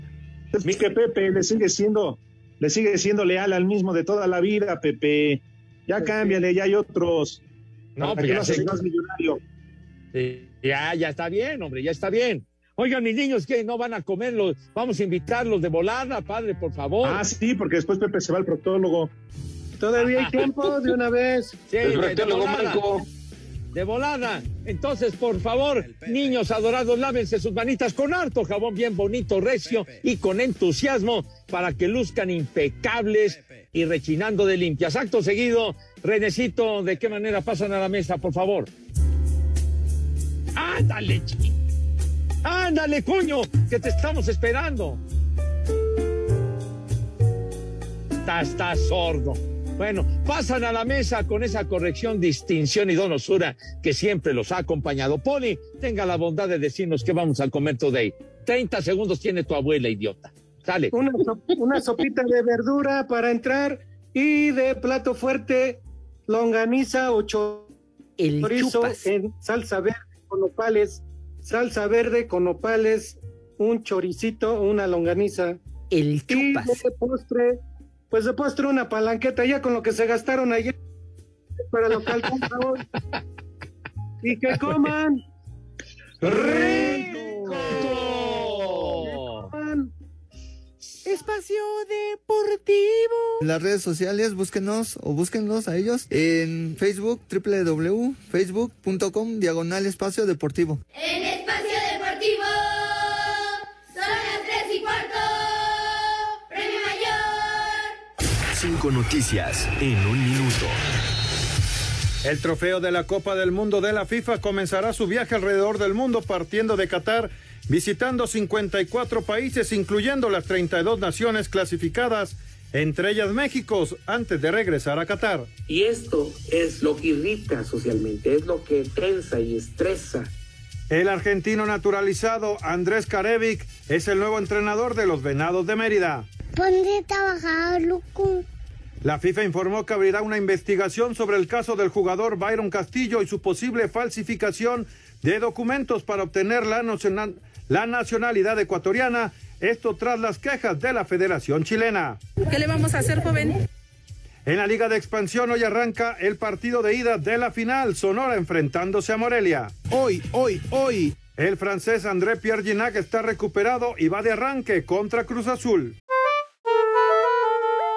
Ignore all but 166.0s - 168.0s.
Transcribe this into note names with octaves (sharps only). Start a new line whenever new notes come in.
C5
D5
A4 A#4
B4
E5
A#4 B4
A4
A4
F5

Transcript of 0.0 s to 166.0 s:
Mi que Pepe le sigue siendo, le sigue siendo leal al mismo de toda la vida, Pepe. Ya cámbiale, ya hay otros. No, ¿Para pues ya millonario? Sí, ya, ya está bien, hombre, ya está bien. Oigan, mis niños, ¿qué? ¿No van a comerlos? Vamos a invitarlos de volada, padre, por favor. Ah, sí, porque después Pepe se va al proctólogo. Todavía hay tiempo de una vez. Sí, El proctólogo volada. De volada. Entonces, por favor, niños adorados, lávense sus manitas con harto jabón bien bonito, recio y con entusiasmo para que luzcan impecables y rechinando de limpias. Acto seguido, Renecito, ¿de qué manera pasan a la mesa, por favor? Ándale, chi. Ándale, coño, que te estamos esperando. Estás, estás sordo. Bueno, pasan a la mesa con esa corrección, distinción y donosura que siempre los ha acompañado. Poli, tenga la bondad de decirnos qué vamos a comer today. 30 segundos tiene tu abuela, idiota. Sale. Una, so- una sopita de verdura para entrar y de plato fuerte, longaniza o El chorizo chupas. en salsa verde con nopales, salsa verde con nopales, un choricito, una longaniza. El Y chupas. de postre, pues de postre una palanqueta ya con lo que se gastaron ayer para lo que alcanza hoy. Y que coman. ¡Rico! coman. Espacio Deportivo. En las redes sociales, búsquenos o búsquenlos a ellos en Facebook, www.facebook.com, diagonal espacio deportivo. En Espacio Cinco noticias en un minuto. El trofeo de la Copa del Mundo de la FIFA comenzará su viaje alrededor del mundo partiendo de Qatar, visitando 54 países, incluyendo las 32 naciones clasificadas, entre ellas México, antes de regresar a Qatar. Y esto es lo que irrita socialmente, es lo que tensa y estresa. El argentino naturalizado Andrés Carevic es el nuevo entrenador de los Venados de Mérida. Ponte a trabajar, loco. La FIFA informó que abrirá una investigación sobre el caso del jugador Byron Castillo y su posible falsificación de documentos para obtener la, nacional, la nacionalidad ecuatoriana, esto tras las quejas de la Federación Chilena. ¿Qué le vamos a hacer, joven? En la Liga de Expansión hoy arranca el partido de ida de la final, Sonora enfrentándose a Morelia. Hoy, hoy, hoy. El francés André Pierre Ginac está recuperado y va de arranque contra Cruz Azul.